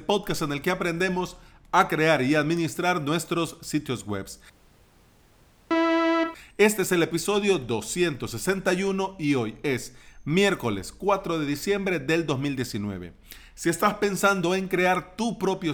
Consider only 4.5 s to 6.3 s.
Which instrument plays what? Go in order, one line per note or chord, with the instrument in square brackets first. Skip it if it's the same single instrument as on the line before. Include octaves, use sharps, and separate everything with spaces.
[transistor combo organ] E4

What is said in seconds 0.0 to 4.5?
podcast en el que aprendemos a crear y administrar nuestros sitios web.